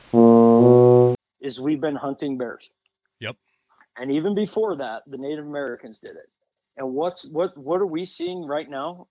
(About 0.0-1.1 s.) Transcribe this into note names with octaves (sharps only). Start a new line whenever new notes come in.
A#2
B2